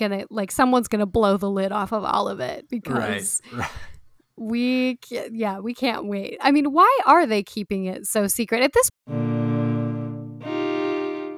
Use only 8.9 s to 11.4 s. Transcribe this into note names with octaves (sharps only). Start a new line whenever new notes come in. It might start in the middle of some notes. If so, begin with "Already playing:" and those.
A#2 D3
D#4 F4 G4